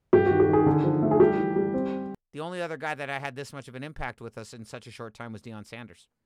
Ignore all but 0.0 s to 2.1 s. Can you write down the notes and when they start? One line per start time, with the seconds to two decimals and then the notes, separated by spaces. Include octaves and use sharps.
0.13 G2 G4
0.26 D#3 F#4
0.40 G4
0.49 D#3 G#4
0.66 D3
0.84 F3
1.02 A3
1.11 G#4
1.20 G3 G4
1.37 E3
1.56 G3
1.74 C4